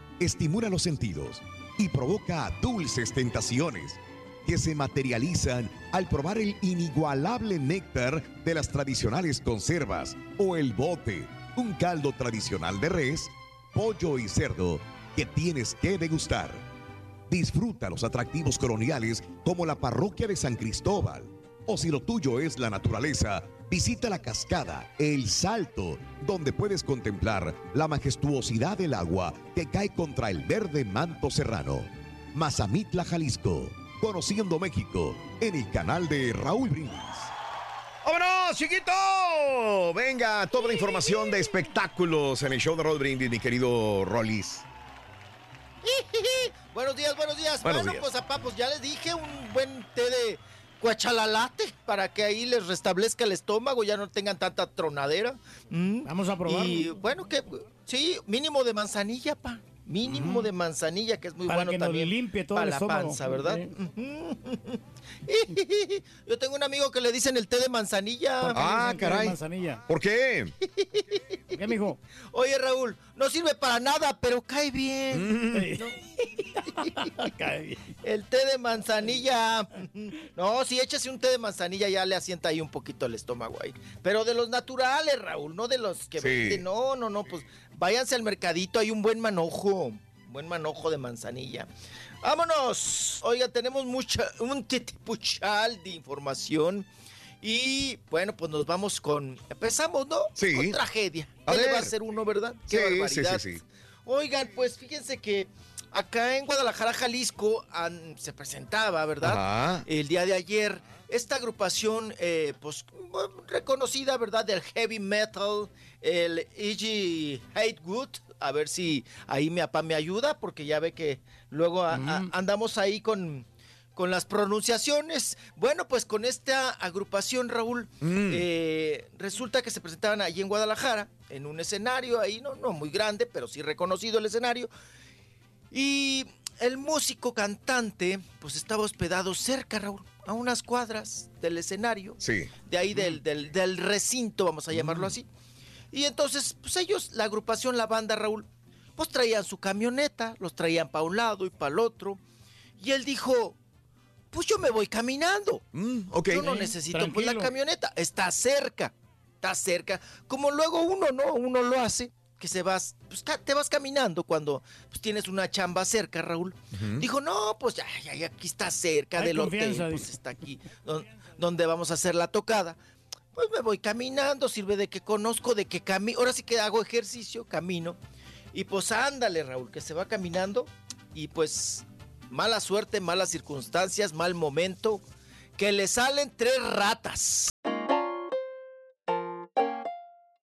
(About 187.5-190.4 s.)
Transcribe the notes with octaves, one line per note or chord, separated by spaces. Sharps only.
G#3 A#3 C#4 D#4 F4
C#4 F4 D5 A5 A#5
C5
F3 A#4 A5
A#3 C#4 A#4 C#5 G5
F5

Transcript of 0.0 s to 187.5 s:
estimula los sentidos y provoca dulces tentaciones que se materializan al probar el inigualable néctar de las tradicionales conservas o el bote, un caldo tradicional de res, pollo y cerdo que tienes que degustar. Disfruta los atractivos coloniales como la parroquia de San Cristóbal. O si lo tuyo es la naturaleza, visita la cascada El Salto, donde puedes contemplar la majestuosidad del agua que cae contra el verde manto serrano. Mazamitla, Jalisco, conociendo México, en el canal de Raúl Brindis. ¡Vámonos, chiquito! Venga, toda la información de espectáculos en el show de Raúl Brindis, mi querido Rollis. buenos días, buenos días. Buenos bueno, días. pues apá, pues ya les dije un buen té de cuachalalate para que ahí les restablezca el estómago, ya no tengan tanta tronadera. Mm. Vamos a probarlo. Y bueno, que sí, mínimo de manzanilla, pa. Mínimo de manzanilla, que es muy Para bueno que nos también. limpie todo para el la estómago. panza, ¿verdad? Sí. Yo tengo un amigo que le dicen el té de manzanilla. Ah, caray. Manzanilla. ¿Por qué? ¿Qué, mijo? Oye, Raúl, no sirve para nada, pero cae bien. Mm. ¿no? Cae bien. El té de manzanilla. No, si échase un té de manzanilla ya le asienta ahí un poquito el estómago ahí. Pero de los naturales, Raúl, no de los que Sí. venden. No, no, no, pues váyanse al mercadito, hay un buen manojo. Buen manojo de manzanilla. Vámonos. Oiga, tenemos mucha, un titipuchal de información. Y bueno, pues nos vamos con. Empezamos, ¿no? Sí. Con tragedia. A ¿Qué le va a hacer uno, verdad? Qué Sí, barbaridad. sí, sí, sí. Oigan, pues fíjense que acá en Guadalajara, Jalisco, an- se presentaba, ¿verdad? Ajá. El día de ayer, esta agrupación, eh, pues, reconocida, ¿verdad? Del heavy metal, el E.G. Hatewood. A ver si ahí mi papá me ayuda, porque ya ve que luego a- a- andamos ahí con, con las pronunciaciones. Bueno, pues con esta agrupación, Raúl, Mm. eh, resulta que se presentaban allí en Guadalajara, en un escenario ahí, no, no muy grande, pero sí reconocido el escenario. Y el músico cantante, pues estaba hospedado cerca, Raúl, a unas cuadras del escenario. Sí. De ahí del, del- del recinto, vamos a llamarlo así. Y entonces, pues ellos, la agrupación, la banda, Raúl, pues traían su camioneta, los traían para un lado y para el otro. Y él dijo, pues yo me voy caminando. ok. Yo no necesito pues la camioneta, está cerca, está cerca. Como luego uno, ¿no? Uno lo hace, que se vas, pues te vas caminando cuando pues, tienes una chamba cerca, Raúl. Dijo, no, pues ya, ya, ya, aquí está cerca Hay del hotel, pues está aquí don- donde vamos a hacer la tocada. Pues me voy caminando, sirve de que conozco, de que camino, ahora sí que hago ejercicio, camino. Y pues ándale, Raúl, que se va caminando y pues mala suerte, malas circunstancias, mal momento. Que le salen tres ratas.